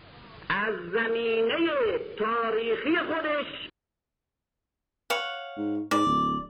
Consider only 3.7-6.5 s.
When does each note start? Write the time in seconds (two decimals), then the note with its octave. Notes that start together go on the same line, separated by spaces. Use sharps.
5.10 C#5 F5 F#5
5.57 G#2
5.91 G#2 D5
6.06 D1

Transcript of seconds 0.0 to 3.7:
از زمینه تاریخی خودش